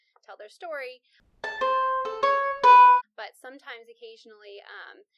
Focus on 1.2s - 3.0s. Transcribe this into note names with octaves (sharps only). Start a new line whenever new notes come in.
A5
C5
A4
C#5
B4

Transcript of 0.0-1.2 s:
tell their story,